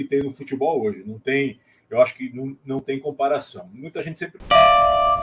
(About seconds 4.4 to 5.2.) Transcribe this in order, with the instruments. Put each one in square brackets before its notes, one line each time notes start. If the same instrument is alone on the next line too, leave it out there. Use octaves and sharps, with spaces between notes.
[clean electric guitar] D5 [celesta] E5 F5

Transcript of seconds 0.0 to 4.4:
tem no futebol hoje. Não tem eu acho que não, não tem comparação. Muita gente sempre